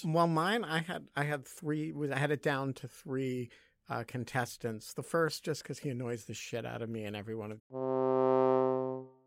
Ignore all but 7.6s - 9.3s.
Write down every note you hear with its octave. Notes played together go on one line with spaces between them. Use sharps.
C3